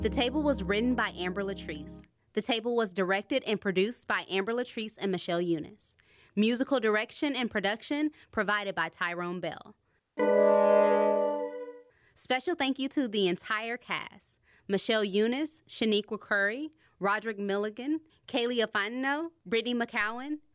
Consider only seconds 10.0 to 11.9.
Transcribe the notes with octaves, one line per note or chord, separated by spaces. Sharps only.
G#3 D4 B4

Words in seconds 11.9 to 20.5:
Special thank you to the entire cast Michelle Eunice, Shaniqua Curry, Roderick Milligan, Kaylee Afano, Brittany McCowan,